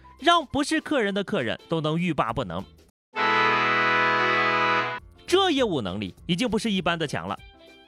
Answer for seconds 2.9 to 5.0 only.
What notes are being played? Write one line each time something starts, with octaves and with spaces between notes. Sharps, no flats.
B2 G#3 B3 E4 A4
F#4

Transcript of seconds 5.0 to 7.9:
这业务能力已经不是一般的强了。